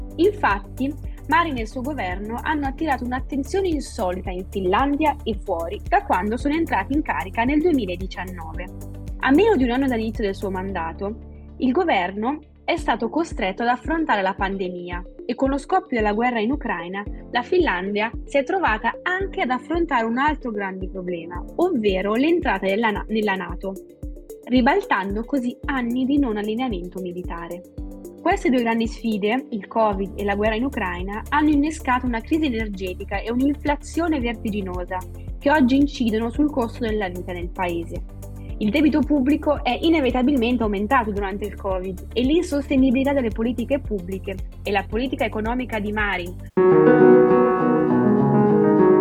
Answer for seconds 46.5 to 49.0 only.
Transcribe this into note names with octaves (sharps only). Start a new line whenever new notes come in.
F#3
D#3
B3
F#3
B3
F#3
B3
D#3
B3
B2
G#3
C#3
G#3
D#3
D#4
F#3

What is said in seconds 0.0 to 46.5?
Infatti, Marin e il suo governo hanno attirato un'attenzione insolita in Finlandia e fuori da quando sono entrati in carica nel 2019. A meno di un anno dall'inizio del suo mandato, il governo è stato costretto ad affrontare la pandemia e con lo scoppio della guerra in Ucraina la Finlandia si è trovata anche ad affrontare un altro grande problema, ovvero l'entrata nella, nella Nato, ribaltando così anni di non allineamento militare. Queste due grandi sfide, il Covid e la guerra in Ucraina, hanno innescato una crisi energetica e un'inflazione vertiginosa che oggi incidono sul costo della vita nel paese. Il debito pubblico è inevitabilmente aumentato durante il Covid e l'insostenibilità delle politiche pubbliche e la politica economica di Marin,